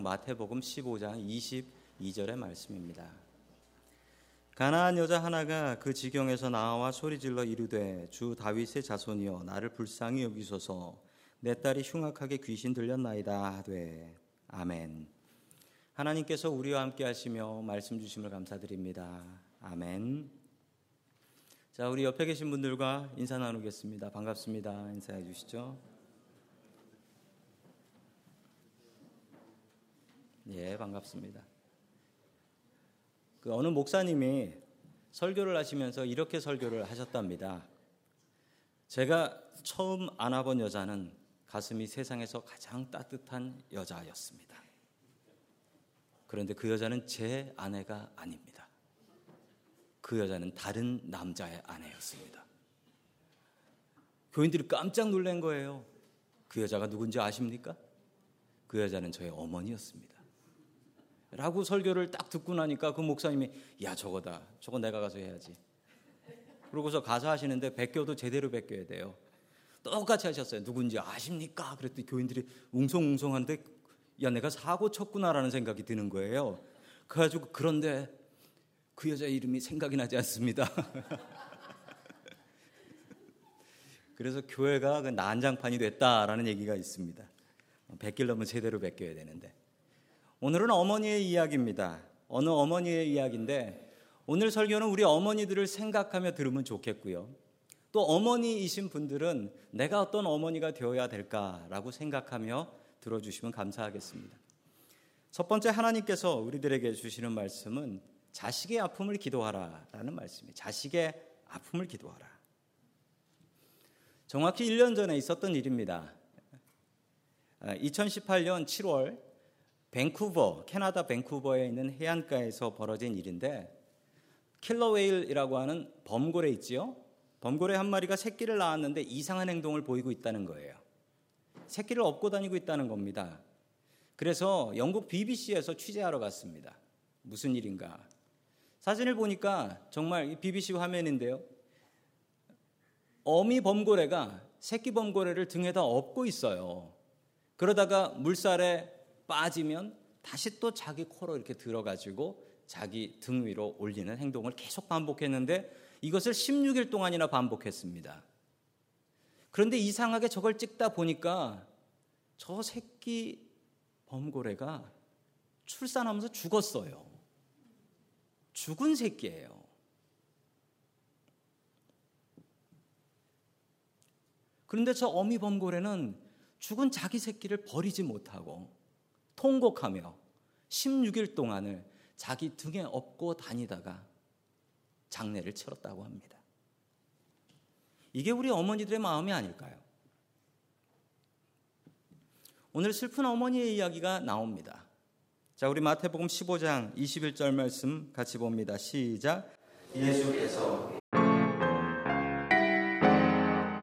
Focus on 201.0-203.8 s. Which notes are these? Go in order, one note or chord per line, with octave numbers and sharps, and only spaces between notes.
A#2 C#3 F3 A3 C#6
E2 C5 G6
C#2 F5
G3 E4 F#5 A#6 B6 D7
F2 D#3 G#3 C4 D5 F#5